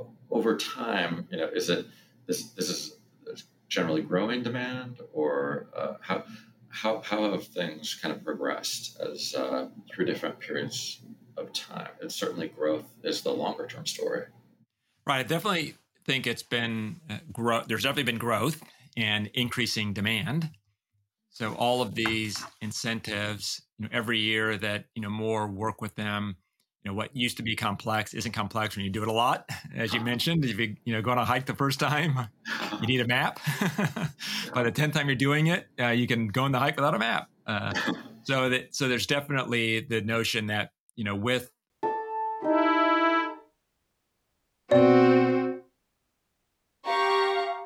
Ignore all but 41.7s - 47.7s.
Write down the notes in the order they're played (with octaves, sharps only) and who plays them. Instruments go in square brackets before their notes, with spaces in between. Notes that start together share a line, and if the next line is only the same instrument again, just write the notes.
[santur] A4 D6
[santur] D#4 G4 [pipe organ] E4
[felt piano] B2 G5 [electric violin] C4 F#4 [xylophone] D5
[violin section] G4 A#5 C#6 [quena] F5